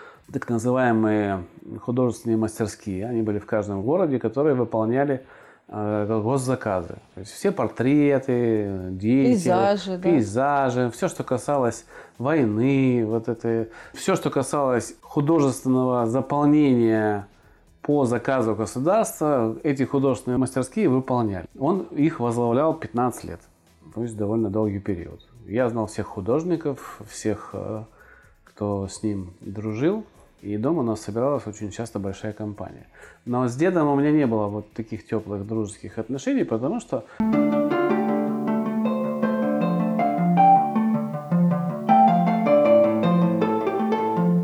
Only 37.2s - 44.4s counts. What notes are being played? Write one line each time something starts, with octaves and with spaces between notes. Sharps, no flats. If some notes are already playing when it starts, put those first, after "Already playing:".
Already playing: A3
D3 D4
D3 D4
D3 F4
A3 G4
D3
D2
A3
A3
D2 C5
D2
A3 C5
D3
F3 C5
A3
D3 F5
F3
D3 G5
D2
A3
D3
D3
F3
D3
D2
A3 G5
F3 F5
A3 F5
D3 D5
A2 D5
A2
F3 C5
A2
A2 A4
A2
G4
A3
A4
A2
F3